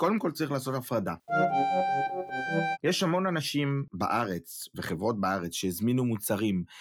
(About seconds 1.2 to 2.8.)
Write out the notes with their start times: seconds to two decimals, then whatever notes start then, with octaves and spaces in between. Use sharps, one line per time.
1.30 D#3 F#3 F5
1.51 C#3 G5
1.70 F#3
1.90 C#3
2.10 F#3
2.30 C3 G5
2.48 E3 G3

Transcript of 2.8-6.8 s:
יש המון אנשים בארץ, וחברות בארץ, שהזמינו מוצרים,